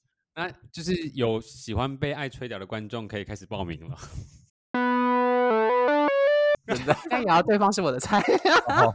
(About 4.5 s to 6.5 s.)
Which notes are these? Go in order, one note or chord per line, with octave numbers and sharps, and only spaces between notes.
B3
A3
B3
D4
C#5
D5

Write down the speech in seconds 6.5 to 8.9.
但也要对方是我的菜。